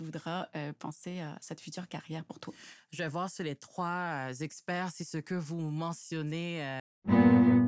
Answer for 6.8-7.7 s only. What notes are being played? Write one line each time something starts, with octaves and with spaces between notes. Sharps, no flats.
G2 A#2 B3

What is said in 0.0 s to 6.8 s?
voudras penser à cette future carrière pour toi. Je vais voir sur les trois experts si ce que vous mentionnez